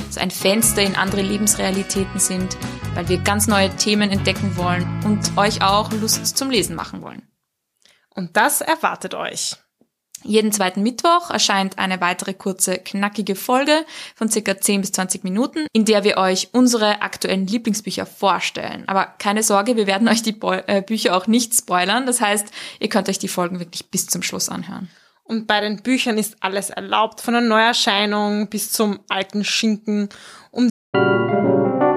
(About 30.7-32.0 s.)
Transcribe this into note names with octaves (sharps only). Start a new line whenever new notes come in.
A#2 C#3 G3 F#4 B5 F6
A#2
G3 G#3 F5
A#2 C#3 F#3 G3
C4
D4 F#4 D5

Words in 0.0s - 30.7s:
so ein Fenster in andere Lebensrealitäten sind, weil wir ganz neue Themen entdecken wollen und euch auch Lust zum Lesen machen wollen. Und das erwartet euch. Jeden zweiten Mittwoch erscheint eine weitere kurze, knackige Folge von circa 10 bis 20 Minuten, in der wir euch unsere aktuellen Lieblingsbücher vorstellen. Aber keine Sorge, wir werden euch die Bo äh, Bücher auch nicht spoilern. Das heißt, ihr könnt euch die Folgen wirklich bis zum Schluss anhören. Und bei den Büchern ist alles erlaubt, von der Neuerscheinung bis zum alten Schinken. Und